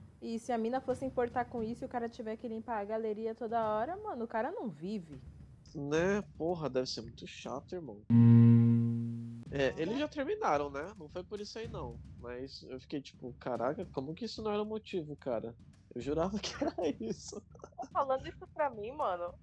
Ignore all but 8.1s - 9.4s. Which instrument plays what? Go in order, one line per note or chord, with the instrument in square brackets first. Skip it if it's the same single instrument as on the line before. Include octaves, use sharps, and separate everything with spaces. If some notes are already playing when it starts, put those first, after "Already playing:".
Already playing: [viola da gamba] A#2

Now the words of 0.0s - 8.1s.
E se a mina fosse importar com isso e o cara tiver que limpar a galeria toda hora, mano, o cara não vive. Né? Porra, deve ser muito chato, irmão.